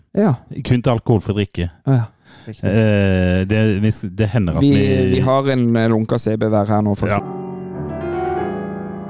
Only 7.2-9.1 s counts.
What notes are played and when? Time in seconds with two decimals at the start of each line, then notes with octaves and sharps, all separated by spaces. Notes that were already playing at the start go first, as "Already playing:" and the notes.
Already playing: F#1 F#2 D3 F#3 G4
7.73 E1 D2 D3
7.89 E4
8.01 F4
8.13 F#4
8.25 G4
8.37 A1 G2 E3 G3 G#4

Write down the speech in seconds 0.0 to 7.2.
Ja. Kun til alkoholfri drikke. ja. Eh, det, det hender at Vi, vi vi har en eh, lunka CB hver her nå, Ja,